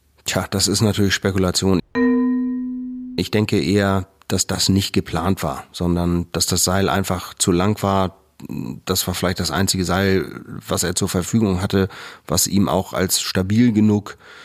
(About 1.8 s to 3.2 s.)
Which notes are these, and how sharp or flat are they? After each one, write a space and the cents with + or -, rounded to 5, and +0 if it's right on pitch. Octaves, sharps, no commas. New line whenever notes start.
B3 +35 A#4 +0